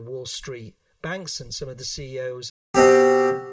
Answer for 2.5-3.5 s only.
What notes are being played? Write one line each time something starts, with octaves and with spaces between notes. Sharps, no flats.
B2 C4 G4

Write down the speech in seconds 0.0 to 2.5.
uh, Wall Street banks and some of the CEOs